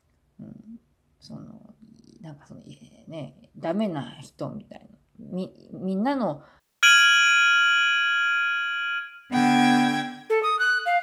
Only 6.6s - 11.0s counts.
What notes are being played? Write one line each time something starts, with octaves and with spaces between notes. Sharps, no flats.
F6 G#6 D7 D#7 F#7
D3 B3 G5 G#6
A4
D#6
F#6
F5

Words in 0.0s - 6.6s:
うん。その、なんかその、ね、ダメな人みたいな。み、みんなの